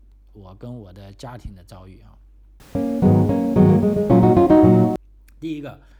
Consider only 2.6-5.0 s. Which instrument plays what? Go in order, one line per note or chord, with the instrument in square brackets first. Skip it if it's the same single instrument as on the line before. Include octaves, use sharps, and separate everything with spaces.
[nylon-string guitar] A#3 C#4
G#2 D#3 F#3 G#3 B3
A#3 C#4
G#2 D#3 F#3 G#3 B3
A#3
G#3
G#3
A#2 F#3 C#4 F4
D#4 F#4
C#4 F4
D#4 F#4
A#2 F#3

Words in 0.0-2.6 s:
我跟我的家庭的遭遇啊。